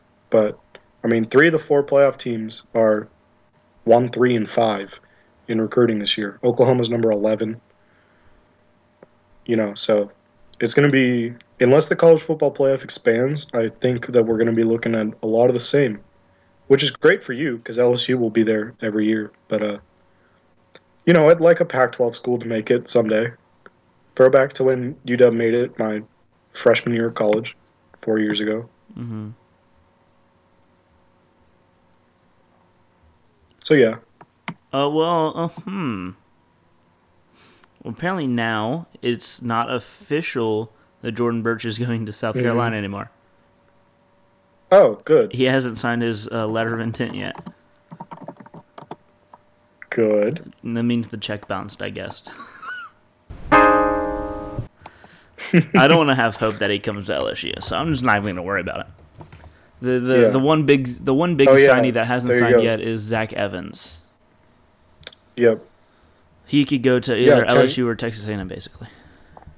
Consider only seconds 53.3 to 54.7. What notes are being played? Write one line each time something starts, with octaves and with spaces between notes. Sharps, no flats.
D4 D#4 G#4 C5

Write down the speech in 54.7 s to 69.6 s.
I don't want to have hope that he comes to LSU, so I'm just not even going to worry about it. The the, Yeah. the one big the one big Oh, yeah. signee that hasn't signed go. yet is Zach Evans. Yep. He could go to either ten- LSU or Texas A&M, basically.